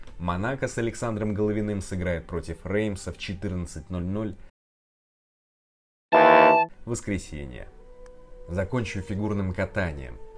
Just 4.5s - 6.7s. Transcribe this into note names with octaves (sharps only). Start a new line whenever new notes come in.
D#2 E3 A5